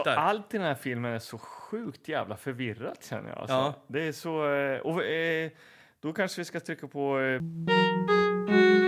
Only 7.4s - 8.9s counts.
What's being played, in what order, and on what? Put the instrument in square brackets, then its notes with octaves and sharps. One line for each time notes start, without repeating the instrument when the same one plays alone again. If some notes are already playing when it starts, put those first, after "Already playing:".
Already playing: [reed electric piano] E3
[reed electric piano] F#3 [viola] A#4
[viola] G#4
[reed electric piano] G#3 [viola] F#4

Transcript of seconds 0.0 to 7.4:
bitar. allt i den här filmen är så sjukt jävla förvirrat känner jag. Alltså. Ja. Det är så... eh, Och, eh, då kanske vi ska trycka på eh,